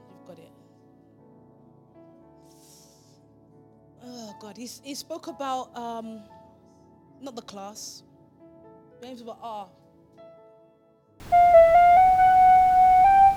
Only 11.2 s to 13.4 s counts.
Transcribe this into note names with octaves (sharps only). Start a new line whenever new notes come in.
F5
E5
F5
F#5
F#5
G5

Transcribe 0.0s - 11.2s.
You've got it. Oh God, he, he spoke about um, not the class. James about ah.